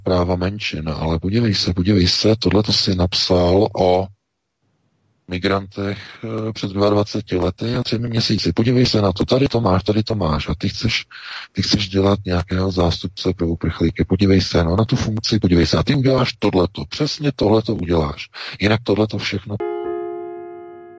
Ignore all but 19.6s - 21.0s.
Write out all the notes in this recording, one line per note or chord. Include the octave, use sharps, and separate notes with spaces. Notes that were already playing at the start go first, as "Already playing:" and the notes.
Already playing: F4 G#4
F4 G#4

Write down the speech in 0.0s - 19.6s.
práva menšin, ale podívej se, podívej se, tohleto si napsal o migrantech eh, před 22 lety a třemi měsíci. Podívej se na to, tady to máš, tady to máš a ty chceš, ty chceš dělat nějakého zástupce pro uprchlíky. Podívej se no, na tu funkci, podívej se a ty uděláš tohleto, přesně tohleto uděláš. Jinak tohleto všechno